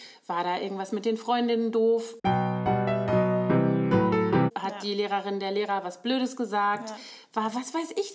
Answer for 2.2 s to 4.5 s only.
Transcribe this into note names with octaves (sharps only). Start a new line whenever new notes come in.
B2 F#3 G5
B2 G3 F#5
E5
B2 F#3 D#5
C3 E3 G3
A2 F#3 B4
A4
C3 E3 G3 G4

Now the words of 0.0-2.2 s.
War da irgendwas mit den Freundinnen doof?